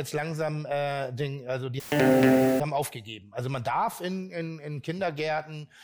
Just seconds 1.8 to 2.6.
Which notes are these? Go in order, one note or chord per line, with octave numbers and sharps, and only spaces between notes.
D3
C3
C3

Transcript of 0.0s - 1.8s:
jetzt langsam äh, den, also die